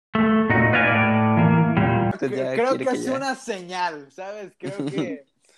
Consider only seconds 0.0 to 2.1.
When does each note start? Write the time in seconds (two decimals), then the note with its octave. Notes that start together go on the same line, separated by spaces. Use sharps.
0.15 A3
0.50 A#2 D#4 F#4
0.73 B4 D5 D#5 F5 F#5 G#5
0.87 A2 D5
1.37 E3 A#3
1.77 A#2 G3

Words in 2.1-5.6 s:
podcast ya creo que que es ya- una señal, ¿sabes? Creo que